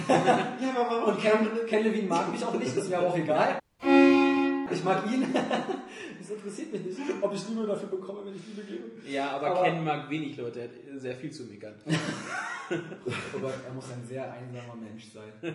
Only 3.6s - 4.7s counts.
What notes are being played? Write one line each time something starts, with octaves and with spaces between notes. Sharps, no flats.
C#4 F4